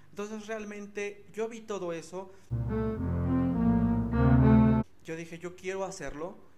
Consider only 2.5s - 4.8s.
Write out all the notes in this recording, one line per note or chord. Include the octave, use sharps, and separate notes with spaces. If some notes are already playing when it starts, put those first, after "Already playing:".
Already playing: C2 A#2
A3
F1 F2 C3
C4
A#1 A2 A#3
D2 C3 A#3
A3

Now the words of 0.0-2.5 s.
Entonces realmente yo vi todo eso,